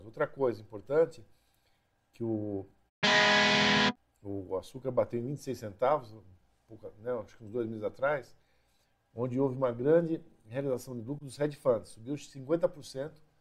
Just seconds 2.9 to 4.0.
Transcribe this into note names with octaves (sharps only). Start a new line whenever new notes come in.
G#3 B3